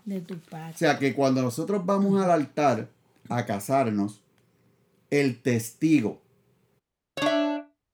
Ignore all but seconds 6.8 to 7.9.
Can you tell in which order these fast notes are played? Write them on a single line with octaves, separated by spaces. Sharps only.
C#5 D4 E5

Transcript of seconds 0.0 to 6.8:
De tu O pacto. sea que cuando nosotros vamos al altar a casarnos, el testigo